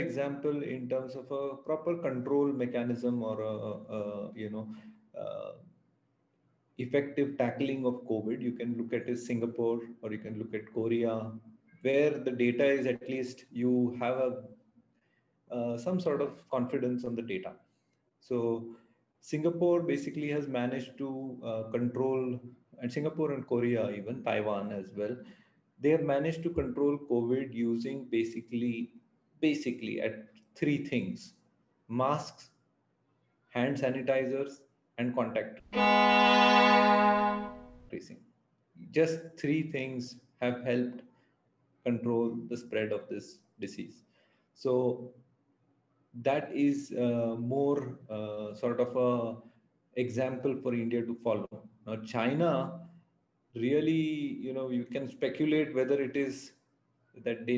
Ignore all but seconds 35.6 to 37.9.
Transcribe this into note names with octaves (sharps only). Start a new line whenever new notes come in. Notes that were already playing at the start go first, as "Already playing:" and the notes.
G#3 B3